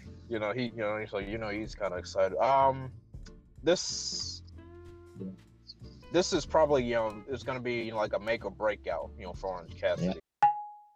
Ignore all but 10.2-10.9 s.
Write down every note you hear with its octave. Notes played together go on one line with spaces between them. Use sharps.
G#5